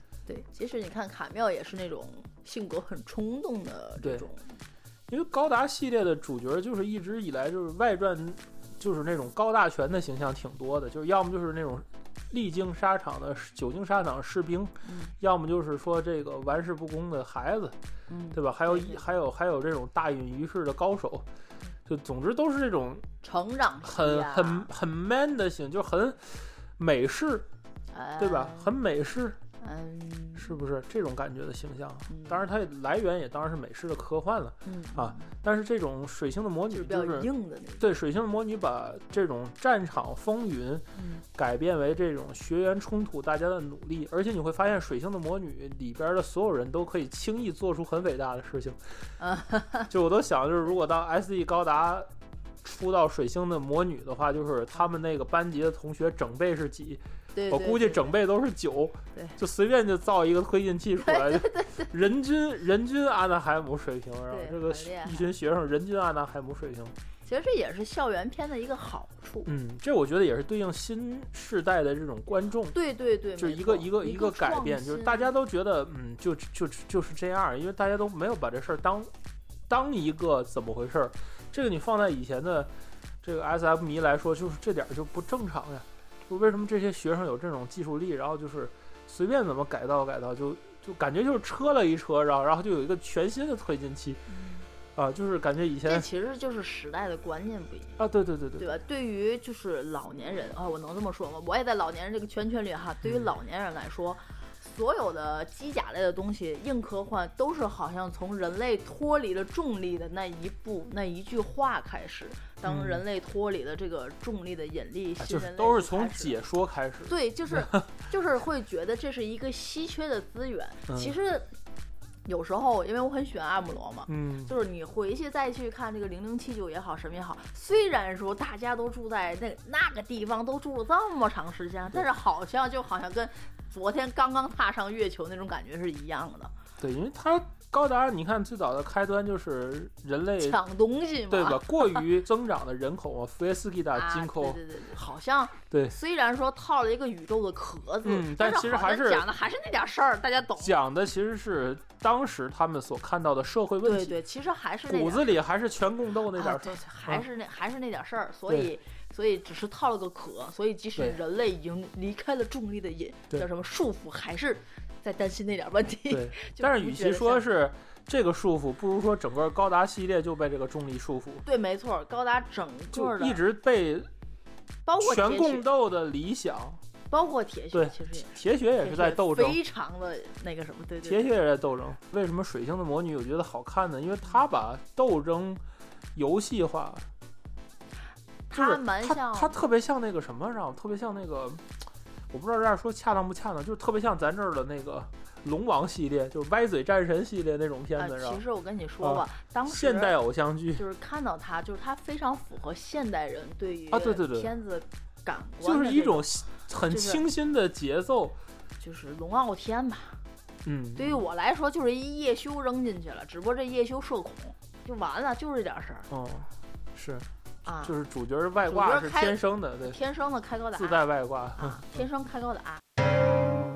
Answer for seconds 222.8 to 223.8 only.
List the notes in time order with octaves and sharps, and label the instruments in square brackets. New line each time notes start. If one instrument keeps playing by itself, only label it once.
[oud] G2 C#3 C4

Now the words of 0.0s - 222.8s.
对，其实你看卡妙也是那种性格很冲动的这种，因为高达系列的主角就是一直以来就是外传。就是那种高大全的形象挺多的，就是要么就是那种历经沙场的久经沙场士兵，要么就是说这个玩世不恭的孩子，对吧？还有还有还有这种大隐于市的高手，就总之都是这种成长很很很 man 的型，就很 美式，对吧？很美式。嗯，是不是这种感觉的形象？当然，它来源也当然是美式的科幻了。嗯啊，但是这种水星的魔女就是硬的对，水星的魔女把这种战场风云改变为这种学员冲突，大家的努力。而且你会发现，水星的魔女里边的所有人都可以轻易做出很伟大的事情。啊，就我都想，就是如果当 S.E 高达。出到水星的魔女的话，就是他们那个班级的同学整倍是几？我估计整倍都是九。对，就随便就造一个推进器出来，人均人均阿纳海姆水平，然后这个一群学生人均阿纳海姆水平。其实这也是校园片的一个好处。嗯，这我觉得也是对应新时代的这种观众。对对对，就是一个一个一个改变，就是大家都觉得嗯，就就就是这样，因为大家都没有把这事儿当。当一个怎么回事儿？这个你放在以前的 这个 S F 迷来说，就是这点就不正常呀。就为什么这些学生有这种技术力，然后就是随便怎么改造改造，就就感觉就是车了一车，然后然后就有一个全新的推进器啊，就是感觉以前这其实就是时代的观念不一样啊。对对对对，对吧？对于就是老年人啊，我能这么说吗？我也在老年人这个圈圈里哈。对于老年人来说。所有的机甲类的东西，硬科幻都是好像从人类脱离了重力的那一步、那一句话开始。当人类脱离了这个重力的引力，新人类都是从解说开始。对，就是就是会觉得这是一个稀缺的资源。其实有时候，因为我很喜欢阿姆罗嘛，嗯，就是你回去再去看这个零零七九也好，什么也好，虽然说大家都住在那那个地方，都住了这么长时间，但是好像就好像跟。昨天刚刚踏上月球那种感觉是一样的。对，因为它高达，你看最早的开端就是人类抢东西嘛，对吧？过于增长的人口啊， 福耶斯基达金口，对对对，好像对。虽然说套了一个宇宙的壳子，嗯，但其实还是讲的还是那点事儿，大家懂。讲的其实是当时他们所看到的社会问题，对对，其实还是骨子里还是全共斗那点事儿，还是那还是那点事儿，所以。所以只是套了个壳，所以即使人类已经离开了重力的引叫什么束缚，还是在担心那点问题。对， 但是与其说是这个束缚，不如说整个高达系列就被这个重力束缚。对，没错，高达整个一直被包括全共斗的理想，包括铁血，其实铁血也是在斗争，非常的那个什么，对对。铁血也在斗争。为什么水星的魔女我觉得好看呢？因为他把斗争游戏化，他蛮像，他特别像那个什么，让特别像那个，我不知道这样说恰当不恰当，就是特别像咱这儿的那个。龙王系列就是歪嘴战神系列那种片子，是吧？其实我跟你说吧，当时现代偶像剧就是看到他，就是他非常符合现代人对于啊，对对对，片子感官，就是一种很清新的节奏，就是龙傲天吧。嗯，对于我来说，就是一叶修扔进去了，只不过这叶修社恐就完了，就这点事儿。哦，是啊，就是主角外挂是天生的，对，天生的开高达，自带外挂啊， 天生开高达。